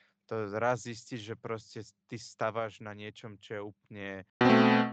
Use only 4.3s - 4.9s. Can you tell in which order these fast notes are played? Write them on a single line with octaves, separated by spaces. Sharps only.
B2 C4 A3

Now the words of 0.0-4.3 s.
to raz zistíš, že proste ty staváš na niečom, čo je úplne